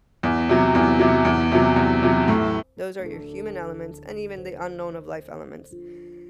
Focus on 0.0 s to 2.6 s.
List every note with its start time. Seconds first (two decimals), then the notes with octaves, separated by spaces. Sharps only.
0.23 E2
0.49 C3 F#3
0.75 E2
1.00 C3 F#3
1.25 E2
1.52 C3 F#3
1.76 E2
2.03 C3 F#3
2.28 A2